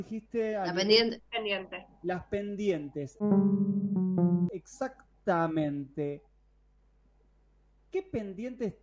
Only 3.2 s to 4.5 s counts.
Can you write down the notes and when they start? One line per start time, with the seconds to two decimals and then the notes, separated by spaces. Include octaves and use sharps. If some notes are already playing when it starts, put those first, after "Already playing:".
Already playing: G#3
3.31 G3
3.96 F#3
4.18 F3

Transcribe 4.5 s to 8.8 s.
exactamente. ¿Qué pendientes